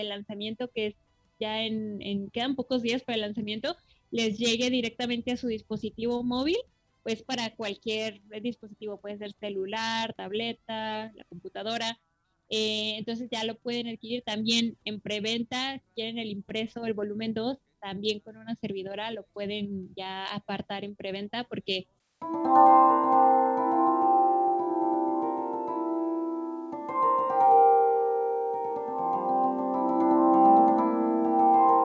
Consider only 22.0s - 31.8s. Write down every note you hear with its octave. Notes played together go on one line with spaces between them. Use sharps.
E4
D4
C4
D4
C5
A#4
C4
D4
E4
F4
G4
A4
G4
E4
E4
D4
D4
F4
A#4
A4
A4
E4
D4
C5
A#4
A#4
G4
A#4
A#4
A#4
A4
D4
C4
F3
G3
C4
C4
D4
E4
E4
D4
C4
G3
A3
A#3
D4
E4
G4
A4
C5
A#4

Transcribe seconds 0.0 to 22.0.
lanzamiento, que es ya en, en- quedan pocos días para el lanzamiento, les llegue directamente a su dispositivo móvil, pues para cualquier dispositivo, puede ser celular, tableta, la computadora. Eh, entonces ya lo pueden adquirir también en preventa, quieren el impreso, el volumen 2, también con una servidora lo pueden ya apartar en preventa, porque